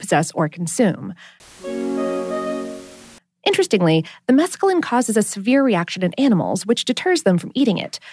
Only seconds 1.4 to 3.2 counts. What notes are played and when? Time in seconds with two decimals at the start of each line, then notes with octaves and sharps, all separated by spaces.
1.62 F#3 A#3 C#4 C#5
1.96 D#5
2.30 D#5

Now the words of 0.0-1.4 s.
possess or consume.